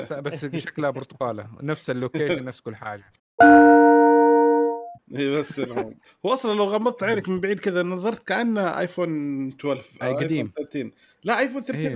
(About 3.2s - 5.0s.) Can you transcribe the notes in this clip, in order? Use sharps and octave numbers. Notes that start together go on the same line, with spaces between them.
D4 A#4 F5 F#6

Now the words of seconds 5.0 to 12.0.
إيه بس. هو أصلا لو غمضت عينك من بعيد كذا نظرت كأنه ايفون 12 أي أو قديم. ايفون 13 لا ايفون 13 إيه.